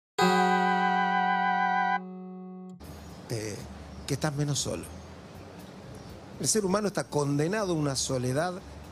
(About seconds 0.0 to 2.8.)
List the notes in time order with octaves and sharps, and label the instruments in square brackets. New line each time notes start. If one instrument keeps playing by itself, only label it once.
[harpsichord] F#3 G#4 [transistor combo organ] F#5 G5 B5